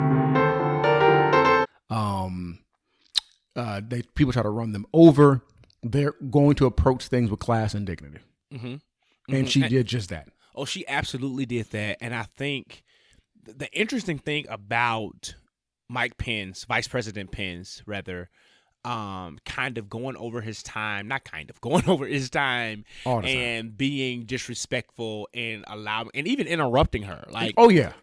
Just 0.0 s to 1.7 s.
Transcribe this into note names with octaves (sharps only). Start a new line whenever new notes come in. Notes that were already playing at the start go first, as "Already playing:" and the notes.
Already playing: D2 C3 D#3
C3 D#3
D#2 A4 C5
D3 F3
D#2 A#4 D5
G4 A#4
D3 F3
F2 A4 C5
A4 C5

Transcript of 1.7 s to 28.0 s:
um uh they people try to run them over they're going to approach things with class and dignity Mm-hmm. And she did just that Oh, she absolutely did that. And I think the interesting thing about Mike Pence, Vice President Pence, rather, um, kind of going over his time, not kind of going over his time, the time. and being disrespectful and allowing, and even interrupting her, like Oh yeah.